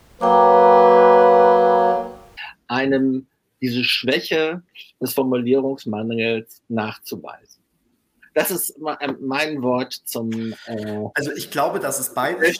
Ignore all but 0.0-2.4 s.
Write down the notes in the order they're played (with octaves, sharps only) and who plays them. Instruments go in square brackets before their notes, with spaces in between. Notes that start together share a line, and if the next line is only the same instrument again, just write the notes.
[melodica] F#3 A#3 [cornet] B4 [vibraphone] G5 A#5 D6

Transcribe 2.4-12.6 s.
einem diese Schwäche des Formulierungsmangels nachzuweisen. Das ist ähm, mein Wort zum. Äh also ich glaube, dass es beides.